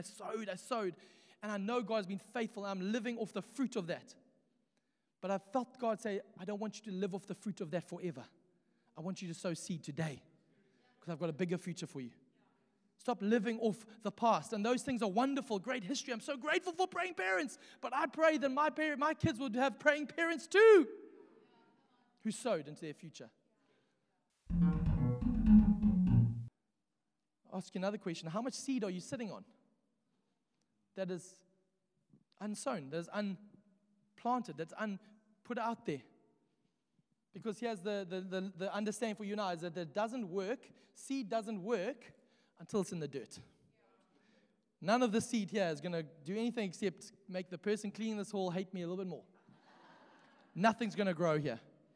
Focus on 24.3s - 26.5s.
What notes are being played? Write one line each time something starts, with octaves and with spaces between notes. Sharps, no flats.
F3
D#3
D#3
D#3
B2
B3
A#3
G#3
G#3
F#3
A#2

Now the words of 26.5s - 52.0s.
I'll ask you another question. How much seed are you sitting on that is unsown, that is unplanted, that's unput out there? Because here's the, the, the, the understanding for you now is that it doesn't work, seed doesn't work until it's in the dirt. None of the seed here is going to do anything except make the person cleaning this hall hate me a little bit more. Nothing's going to grow here.